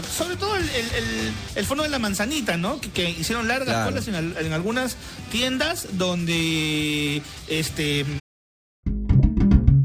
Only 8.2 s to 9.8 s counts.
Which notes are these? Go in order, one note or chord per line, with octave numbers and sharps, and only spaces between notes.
G#1
G2 C3
A3 D#4
G3 F4
A#1 A#2
C#3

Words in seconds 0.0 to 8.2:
Sobre todo el, el, el- el fondo de la manzanita, ¿no? Que, que hicieron largas Claro. colas en, al- en algunas tiendas donde este